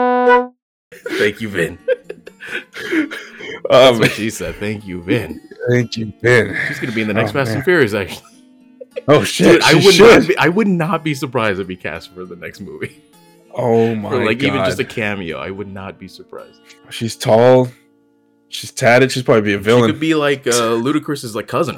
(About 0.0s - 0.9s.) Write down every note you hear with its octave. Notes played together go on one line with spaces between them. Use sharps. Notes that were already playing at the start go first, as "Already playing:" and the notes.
Already playing: B3
B4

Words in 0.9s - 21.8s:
Thank you, Vin. That's um, what she said. Thank you, Vin. thank you ben She's gonna be in the next Oh, Fast and. Furious. Actually, oh shit Dude, I would should. not. Be, I would not be surprised if he cast for the next movie, oh my or like god even just a cameo. I would not be surprised. she's tall she's tatted she's probably be a She villain could be like uh, Ludacris's like cousin